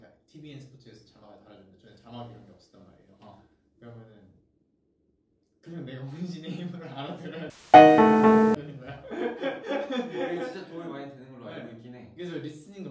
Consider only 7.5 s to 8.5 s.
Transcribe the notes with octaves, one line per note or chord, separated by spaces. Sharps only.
D#3 D#5 F#5
A3
A3